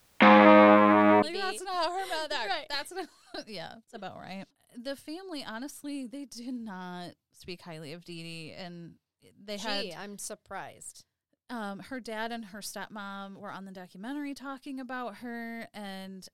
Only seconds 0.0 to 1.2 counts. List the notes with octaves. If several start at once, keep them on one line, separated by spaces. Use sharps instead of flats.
G#2